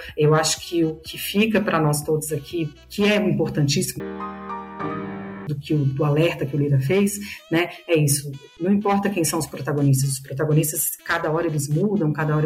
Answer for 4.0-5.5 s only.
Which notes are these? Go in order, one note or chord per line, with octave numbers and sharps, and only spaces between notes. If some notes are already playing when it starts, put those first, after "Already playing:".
Already playing: D#2 D#3 G3
C6 D#6
A#5 D6
A1 G2 D#3 G3 D6
D#6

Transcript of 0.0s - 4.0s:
eu acho que o que fica para nós todos aqui, que é importantíssimo